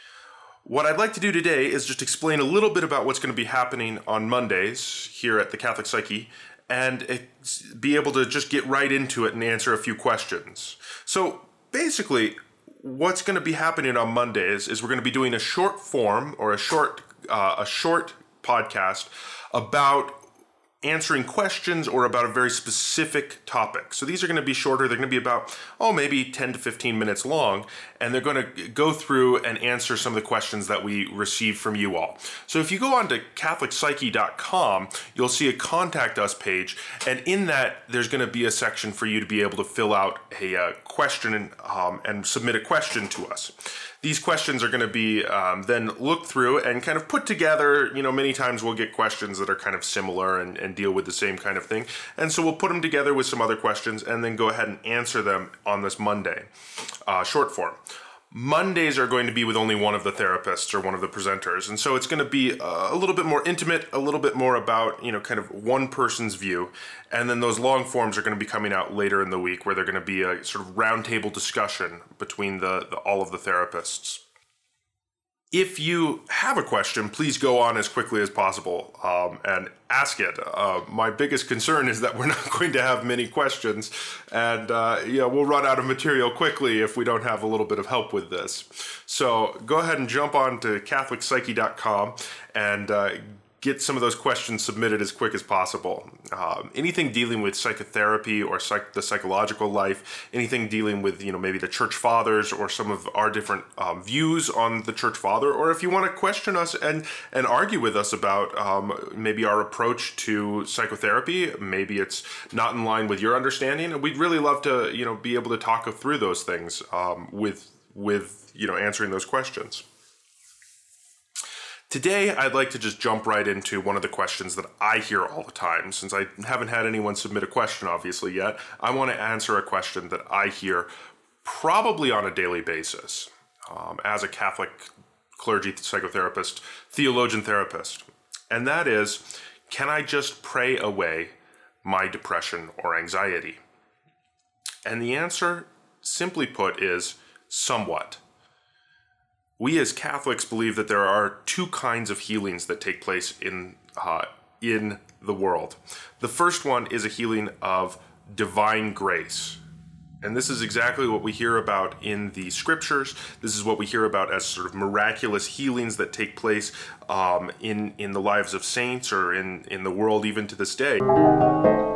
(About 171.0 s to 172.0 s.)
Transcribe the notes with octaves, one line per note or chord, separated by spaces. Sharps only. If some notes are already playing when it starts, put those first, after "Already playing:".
Already playing: C3 G#3
E5 G#5
D#3
D#5 F#5
C#4 D#5 F#5
A3 C5 D#5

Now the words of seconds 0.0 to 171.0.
What I'd like to do today is just explain a little bit about what's going to be happening on Mondays here at the Catholic Psyche and be able to just get right into it and answer a few questions. So, basically, what's going to be happening on Mondays is we're going to be doing a short form or a short uh, a short podcast about answering questions or about a very specific topic. So these are going to be shorter. They're going to be about, oh, maybe 10 to 15 minutes long. And they're going to go through and answer some of the questions that we receive from you all. So if you go on to CatholicPsyche.com, you'll see a contact us page. And in that, there's going to be a section for you to be able to fill out a uh, question and, um, and submit a question to us these questions are going to be um, then looked through and kind of put together. You know, many times we'll get questions that are kind of similar and, and deal with the same kind of thing. And so we'll put them together with some other questions and then go ahead and answer them on this Monday, uh, short form. Mondays are going to be with only one of the therapists or one of the presenters. And so it's going to be a little bit more intimate, a little bit more about, you know, kind of one person's view. And then those long forms are going to be coming out later in the week where they're going to be a sort of roundtable discussion between the, the all of the therapists if you have a question, please go on as quickly as possible um, and ask it. Uh, my biggest concern is that we're not going to have many questions, and uh, we'll run out of material quickly if we don't have a little bit of help with this. So go ahead and jump on to CatholicPsyche.com and uh, get some of those questions submitted as quick as possible. Um, anything dealing with psychotherapy or psych- the psychological life, anything dealing with you know maybe the church fathers or some of our different um, views on the church father, or if you want to question us and and argue with us about um, maybe our approach to psychotherapy, maybe it's not in line with your understanding, we'd really love to you know be able to talk through those things um, with with you know answering those questions. Today, I'd like to just jump right into one of the questions that I hear all the time. Since I haven't had anyone submit a question, obviously, yet, I want to answer a question that I hear probably on a daily basis um, as a Catholic clergy psychotherapist, theologian therapist. And that is can I just pray away my depression or anxiety? And the answer, simply put, is somewhat we as Catholics believe that there are two kinds of healings that take place in uh, in the world. The first one is a healing of divine grace. And this is exactly what we hear about in the scriptures. This is what we hear about as sort of miraculous healings that take place um, in in the lives of saints or in in the world even to this day.